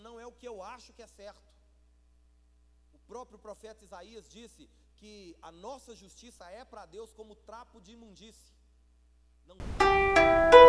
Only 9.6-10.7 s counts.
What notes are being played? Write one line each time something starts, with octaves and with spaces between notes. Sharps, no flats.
G4
E4
B4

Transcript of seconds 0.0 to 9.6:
não é o que eu acho que é certo. O próprio profeta Isaías disse que a nossa justiça é para Deus como trapo de imundície, não